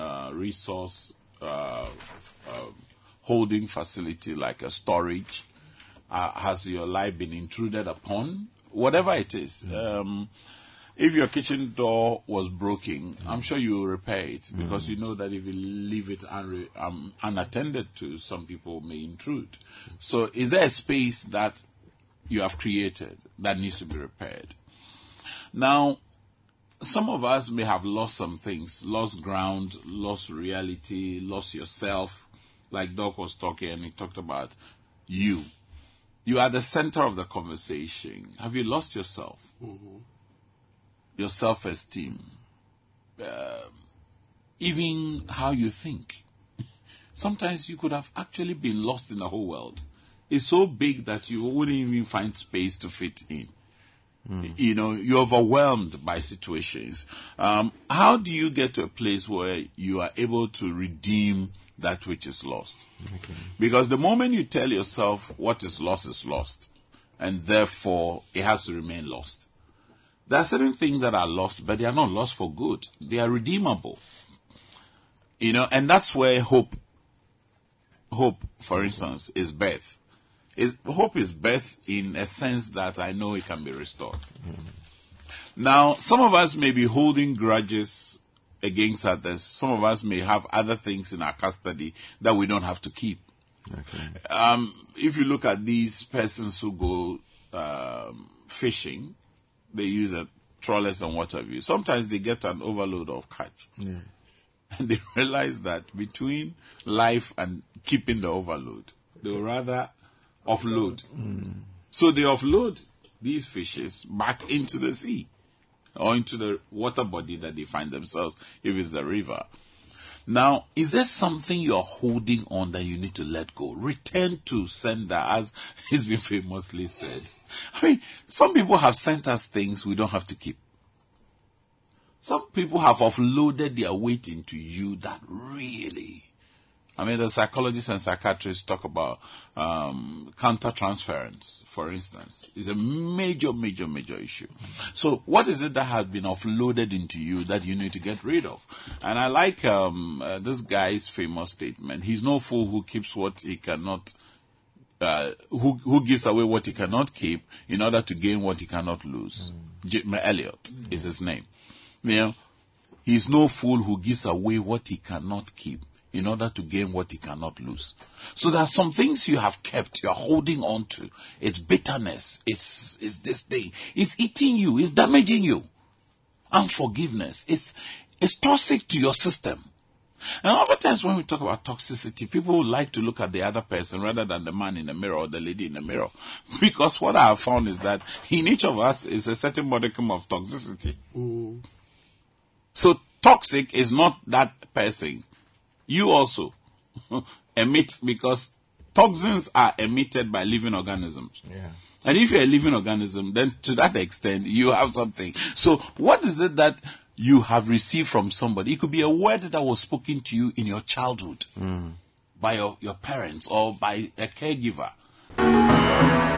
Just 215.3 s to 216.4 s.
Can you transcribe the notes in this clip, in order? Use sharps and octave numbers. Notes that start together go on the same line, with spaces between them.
D#2 D#3 F#4
G#4
C#2 C#3 E3 D#5
C#5
E2 C#3 E3 B4